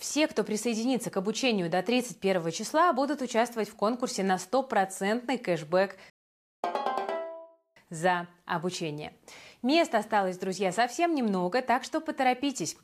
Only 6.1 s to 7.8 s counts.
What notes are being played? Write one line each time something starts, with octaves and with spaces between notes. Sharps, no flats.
F3
C#4
C4
G3
E4